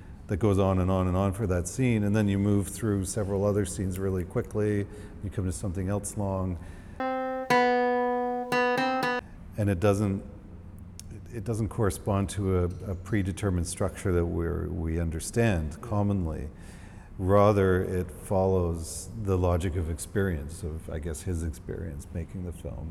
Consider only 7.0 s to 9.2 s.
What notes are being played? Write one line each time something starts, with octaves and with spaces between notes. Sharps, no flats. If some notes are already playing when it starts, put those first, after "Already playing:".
Already playing: C4
B3
B3
C4
B3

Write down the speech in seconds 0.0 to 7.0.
that goes on and on and on for that scene, and then you move through several other scenes really quickly. You come to something else long,